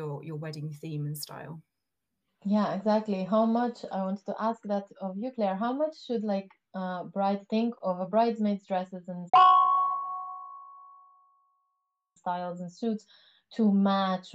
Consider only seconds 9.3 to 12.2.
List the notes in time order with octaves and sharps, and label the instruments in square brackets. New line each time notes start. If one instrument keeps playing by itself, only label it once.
[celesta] F#5 C6 C#6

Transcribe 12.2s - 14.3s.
styles and suits to match